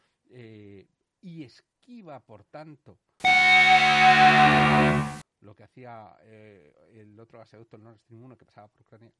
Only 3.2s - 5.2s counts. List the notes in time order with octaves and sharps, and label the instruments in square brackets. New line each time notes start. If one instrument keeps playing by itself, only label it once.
[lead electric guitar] D2 F#5